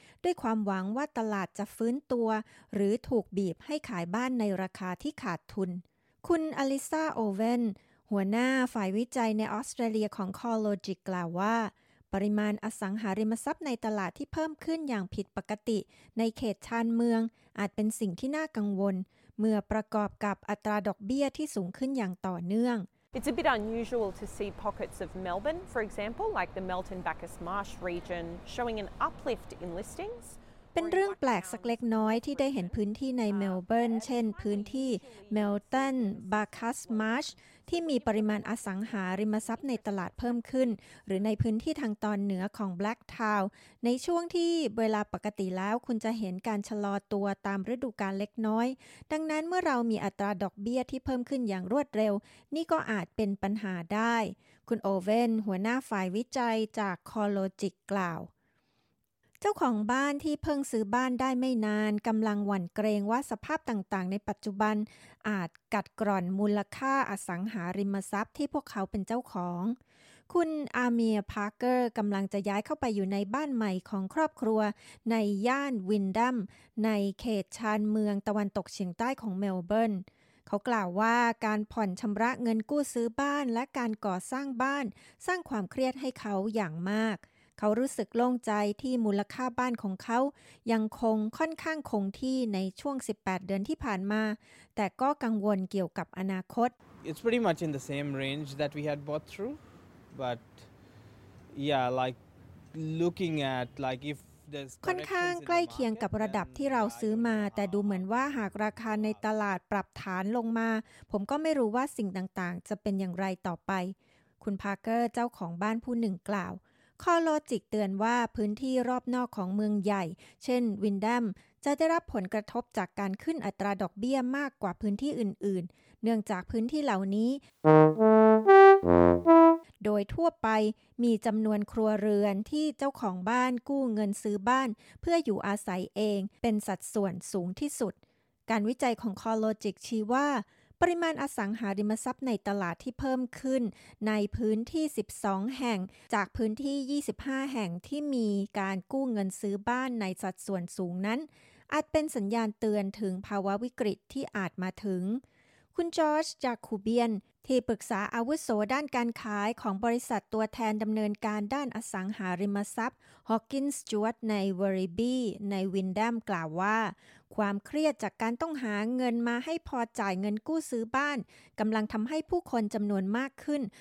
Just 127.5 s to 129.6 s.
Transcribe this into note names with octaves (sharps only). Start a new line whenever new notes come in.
D#3
A3
G4
F2
E4